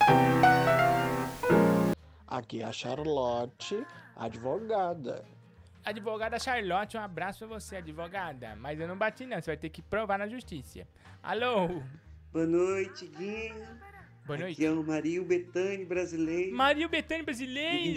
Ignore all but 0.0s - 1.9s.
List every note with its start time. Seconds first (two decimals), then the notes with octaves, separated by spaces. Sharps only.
0.01 G#5
0.07 E2 C3 E3 G5
0.43 F#5
0.67 E5
0.79 F5
1.43 B4
1.49 A#2 F3 G#3 C#4 A#4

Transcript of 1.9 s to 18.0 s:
Aqui é a Charlotte, advogada. Advogada Charlotte, um abraço pra você, advogada. Mas eu não bati não, você vai ter que provar na justiça. Alô? Boa noite, Guinho. Boa noite. Aqui é o Mario Betani brasileiro. Mario Betani E brasileiro.